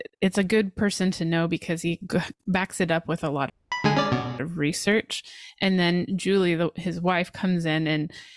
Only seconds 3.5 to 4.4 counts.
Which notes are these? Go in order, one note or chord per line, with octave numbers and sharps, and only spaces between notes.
B5
D3 G#3 G#5
C#4 D5
B2